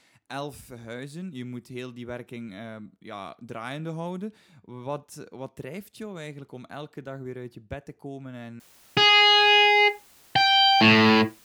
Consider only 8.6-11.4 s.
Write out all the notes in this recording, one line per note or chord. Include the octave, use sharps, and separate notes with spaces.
G#4
G5
A2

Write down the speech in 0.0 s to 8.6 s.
elf huizen. Je moet heel die werking eh, ja, draaiende houden. Wat, wat drijft jou eigenlijk om elke dag weer uit je bed te komen en,